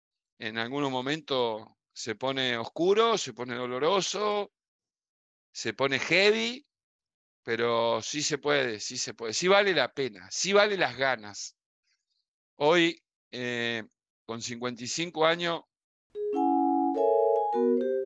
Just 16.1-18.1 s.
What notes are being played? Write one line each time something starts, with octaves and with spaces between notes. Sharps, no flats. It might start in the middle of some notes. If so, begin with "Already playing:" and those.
G#4
C#4 E4 F#5 G#5
A4 A#4 C#5 E5 G#5
G#5
B3 F#4 A#4
G4 C5